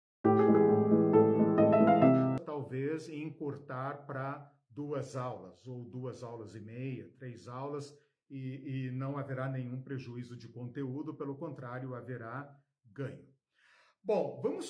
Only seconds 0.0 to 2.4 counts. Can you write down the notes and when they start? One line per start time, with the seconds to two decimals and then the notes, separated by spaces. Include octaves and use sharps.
0.24 A2 G4
0.39 G#4
0.47 E3 G#3
0.55 G#4
0.69 A2
0.91 E3 G#3
1.13 A2 A4
1.35 E3 G#3
1.58 A2 D#5
1.73 E5
1.80 E3 G#3
1.87 F5
2.02 C3 E5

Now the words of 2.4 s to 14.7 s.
talvez encurtar para duas aulas, ou duas aulas e meia, três aulas, e, e não haverá nenhum prejuízo de conteúdo, pelo contrário, haverá ganho. Bom, vamos